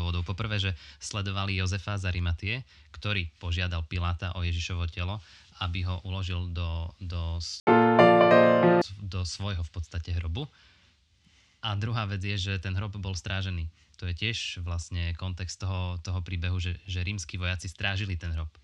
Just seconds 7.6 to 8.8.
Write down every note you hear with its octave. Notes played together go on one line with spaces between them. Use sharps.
A#2 F4 A4
F3 D5 F5
D5
A#2 C5 D#5
F3